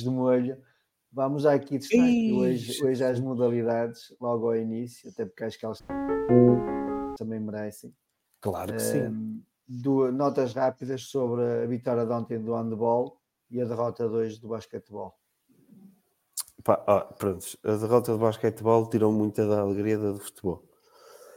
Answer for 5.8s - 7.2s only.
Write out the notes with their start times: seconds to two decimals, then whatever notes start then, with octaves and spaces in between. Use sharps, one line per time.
5.89 C#4
6.09 A4
6.29 B2 F4
6.48 G#3
6.67 C#4
6.87 G#4